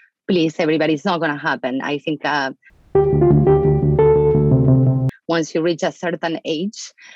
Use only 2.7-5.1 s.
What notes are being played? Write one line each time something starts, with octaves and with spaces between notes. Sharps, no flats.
D2 G4
D2
F4
D2
D2 G4
D2
D2
D2 A4
D2
D2
C3
C3
C3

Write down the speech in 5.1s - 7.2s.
once you reach a certain age,